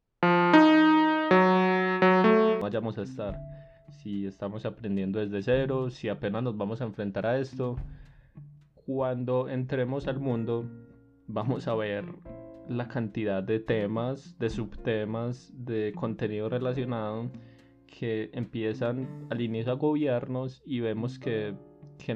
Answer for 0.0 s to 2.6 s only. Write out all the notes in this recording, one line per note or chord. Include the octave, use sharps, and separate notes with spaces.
F3
D#4
F#3
F#3
A3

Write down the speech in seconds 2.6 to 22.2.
vayamos a estar si estamos aprendiendo desde cero, si apenas nos vamos a enfrentar a esto. Cuando entremos al mundo vamos a ver la cantidad de temas, de subtemas, de contenido relacionado que empiezan al inicio a gobiernos y vemos que, que